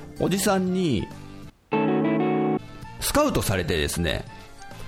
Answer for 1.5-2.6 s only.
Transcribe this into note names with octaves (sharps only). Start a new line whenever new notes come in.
D#3 A3 C#4 A4
F#4
E4
F#4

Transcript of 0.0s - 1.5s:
おじさんに、